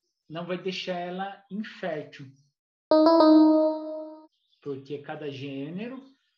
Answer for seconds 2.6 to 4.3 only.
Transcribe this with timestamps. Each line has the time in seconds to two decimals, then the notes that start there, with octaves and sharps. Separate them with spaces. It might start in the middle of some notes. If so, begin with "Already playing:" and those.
2.91 D#4
3.06 E4
3.20 D#4